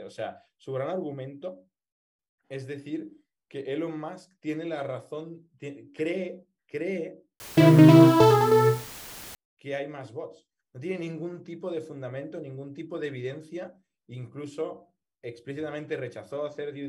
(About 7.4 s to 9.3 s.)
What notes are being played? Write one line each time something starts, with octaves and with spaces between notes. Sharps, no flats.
C3 D#3 E4
D#4
E4
B2 A4
G#4
A4
A4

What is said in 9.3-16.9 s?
que hay más bots. No tiene ningún tipo de fundamento, ningún tipo de evidencia, incluso explícitamente rechazó hacer due